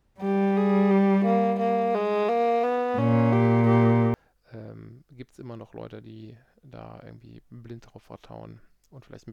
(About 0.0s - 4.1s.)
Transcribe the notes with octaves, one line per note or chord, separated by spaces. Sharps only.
G3 G4
G#4
G4
A#3
A#3
G#3
A#3
B3
A#2 C#4
G4
G4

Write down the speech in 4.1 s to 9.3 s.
ähm, gibt es immer noch Leute, die da irgendwie blind darauf vertrauen und vielleicht ein